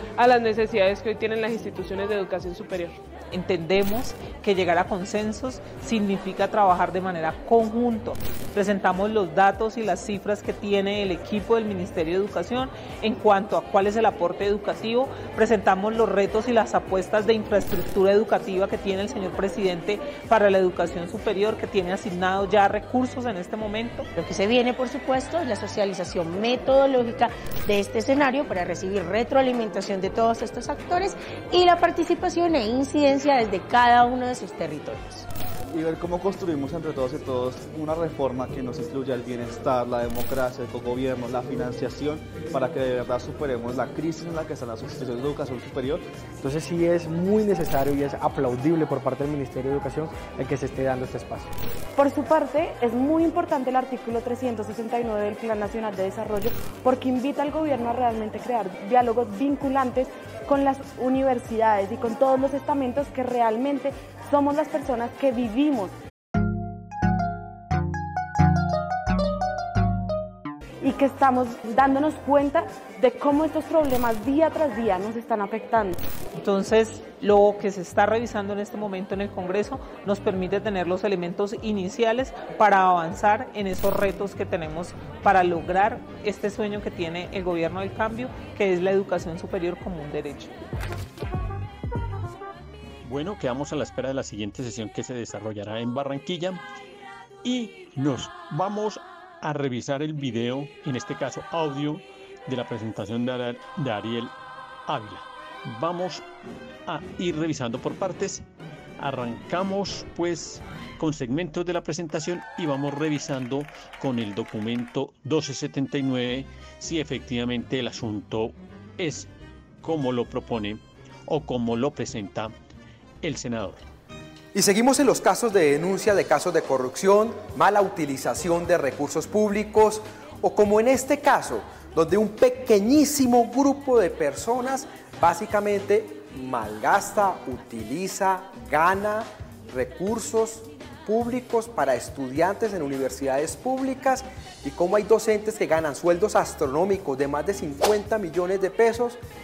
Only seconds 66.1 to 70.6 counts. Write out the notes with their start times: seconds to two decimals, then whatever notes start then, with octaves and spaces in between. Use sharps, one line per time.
66.34 G#1 G#2 F3 G#3 F5
66.91 G#5
67.02 G#1 G#2 F3 G#3 F#5
67.19 F5
67.71 F2 D3 F3 F#5
67.94 G#5
68.17 F#5
68.35 G#5
68.39 F2 D3 F3 F#5
68.56 F5
68.69 F5
68.73 D#5
68.90 F#5
69.07 G#1 G#2 F#3 F#5
69.19 D5
69.24 D#5
69.41 F#5
69.58 F5
69.75 G#1 G#2 F#3 F5
70.09 D#5
70.45 D3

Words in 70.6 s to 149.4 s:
y que estamos dándonos cuenta de cómo estos problemas día tras día nos están afectando. Entonces, lo que se está revisando en este momento en el Congreso nos permite tener los elementos iniciales para avanzar en esos retos que tenemos para lograr este sueño que tiene el gobierno del cambio, que es la educación superior como un derecho. Bueno, quedamos a la espera de la siguiente sesión que se desarrollará en Barranquilla y nos vamos a revisar el video, en este caso audio, de la presentación de Ariel Ávila. Vamos a ir revisando por partes. Arrancamos pues con segmentos de la presentación y vamos revisando con el documento 1279 si efectivamente el asunto es como lo propone o como lo presenta el senador. Y seguimos en los casos de denuncia de casos de corrupción, mala utilización de recursos públicos o como en este caso, donde un pequeñísimo grupo de personas básicamente malgasta, utiliza, gana recursos públicos para estudiantes en universidades públicas y como hay docentes que ganan sueldos astronómicos de más de 50 millones de pesos